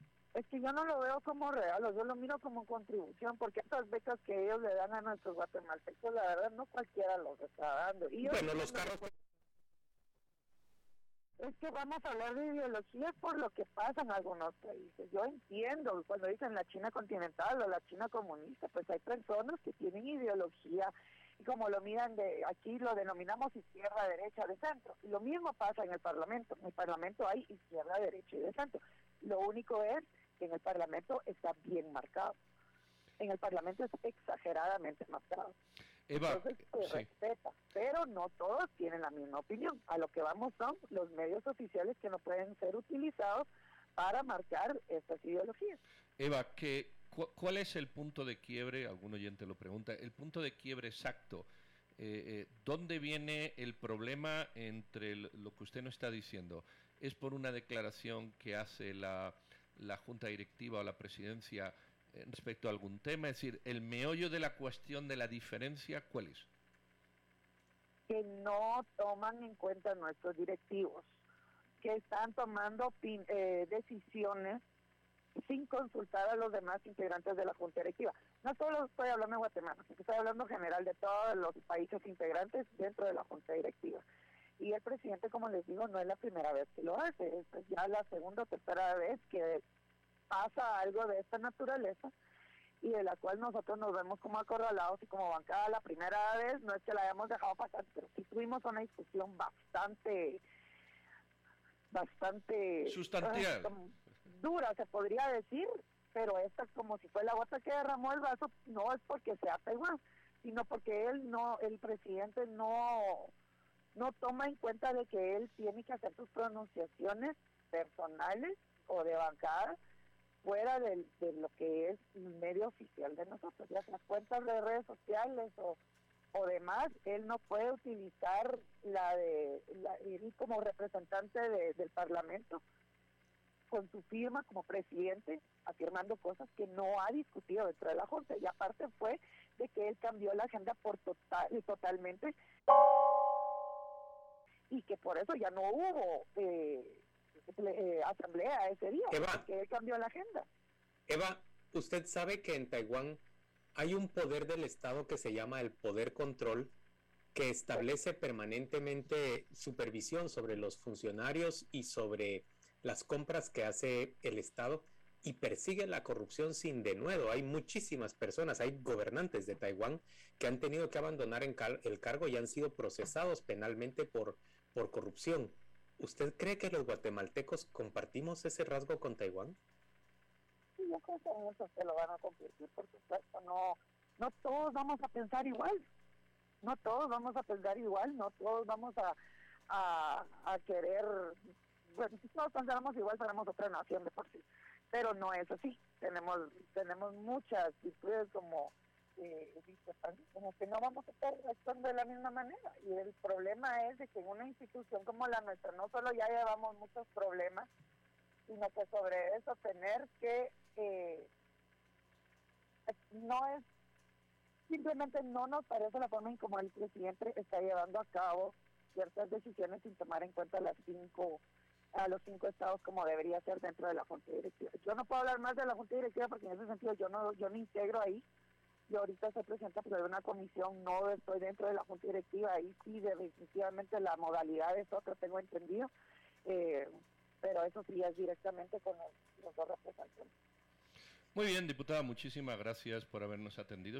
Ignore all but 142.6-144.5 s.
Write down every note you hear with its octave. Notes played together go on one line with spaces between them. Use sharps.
C#5 D5 G5 G#5 C6 C#6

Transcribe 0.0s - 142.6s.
Es que yo no lo veo como regalo, yo lo miro como contribución, porque estas becas que ellos le dan a nuestros guatemaltecos, la verdad, no cualquiera los está dando. Y bueno, los carros... Es que vamos a hablar de ideología por lo que pasa en algunos países. Yo entiendo cuando dicen la China continental o la China comunista, pues hay personas que tienen ideología y como lo miran de aquí lo denominamos izquierda, derecha, de centro. lo mismo pasa en el Parlamento. En el Parlamento hay izquierda, derecha y de centro. Lo único es que en el Parlamento está bien marcado. En el Parlamento es exageradamente marcado. Entonces se respeta, pero no todos tienen la misma opinión. A lo que vamos son los medios oficiales que no pueden ser utilizados para marcar estas ideologías. Eva, que ¿Cuál es el punto de quiebre? Algún oyente lo pregunta. El punto de quiebre exacto. Eh, eh, ¿Dónde viene el problema entre lo que usted nos está diciendo? ¿Es por una declaración que hace la, Junta Directiva o la Presidencia eh, respecto a algún tema? Es decir, el meollo de la cuestión de la diferencia, ¿cuál es? Que no toman en cuenta nuestros directivos, que están tomando decisiones sin consultar a los demás integrantes de la Junta Directiva. No solo estoy hablando de Guatemala, estoy hablando en general de todos los países integrantes dentro de la Junta Directiva. Y el presidente, como les digo, no es la primera vez que lo hace, es ya la segunda o tercera vez que pasa algo de esta naturaleza y de la cual nosotros nos vemos como acorralados y como bancada la primera vez, no es que la hayamos dejado pasar, pero sí tuvimos una discusión bastante, bastante... Sustancial. dura, se podría decir, pero esta como si fue la gota que derramó el vaso, no es porque sea Taiwán, sino porque él no, el presidente no, no toma en cuenta de que él tiene que hacer sus pronunciaciones personales o de bancada fuera de, lo que es medio oficial de nosotros, ya sea cuentas de redes sociales o, o demás, él no puede utilizar la de la, como representante del Parlamento con su firma como presidente, afirmando cosas que no ha discutido dentro de la Junta. Y aparte fue de que él cambió la agenda por total, totalmente